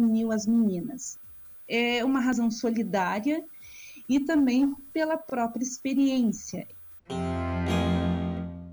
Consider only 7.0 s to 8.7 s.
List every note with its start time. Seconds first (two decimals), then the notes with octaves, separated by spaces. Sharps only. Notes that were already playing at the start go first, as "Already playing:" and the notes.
7.10 F2 C3 F3
7.67 A1 A#3 G#5